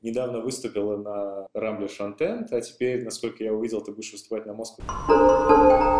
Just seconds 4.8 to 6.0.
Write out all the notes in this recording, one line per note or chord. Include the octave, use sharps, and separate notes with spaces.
C6
D4 A4 C5 A#5
C6
D4 A4 C5 A5
G5
A#5